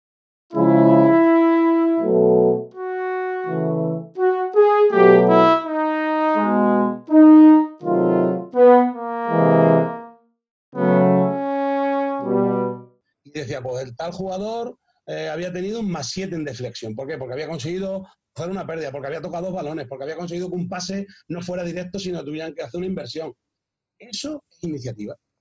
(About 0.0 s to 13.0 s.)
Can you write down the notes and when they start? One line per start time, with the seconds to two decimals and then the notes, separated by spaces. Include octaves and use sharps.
0.53 C#3 F3 G#3 E4
2.00 B2 F#3 A3
2.73 F#4
3.46 C#3 E3 A3
4.18 F#4
4.55 G#4
4.91 B2 F#3 A3 G4
5.28 E4
5.65 D#4
6.37 B2 G#3
7.11 D#4
7.83 C3 D#3 F#3 A3 F4
8.56 B3
8.93 A#3
9.28 C3 E3 G#3
10.74 C#3 F#3 A3 B3
11.12 C#4
12.20 B2 G3